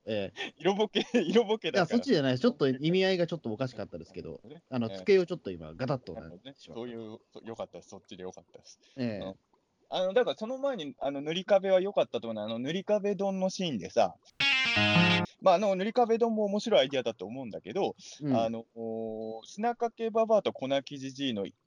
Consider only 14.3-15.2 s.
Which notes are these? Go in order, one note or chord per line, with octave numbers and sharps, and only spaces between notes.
C#4
C4
A#3
G#2 G#3
F3
G#3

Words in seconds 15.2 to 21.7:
まあ、あの、塗り壁丼も面白いアイディアだと思うんだけど、うんあの、お砂かけババアと粉木じじいの、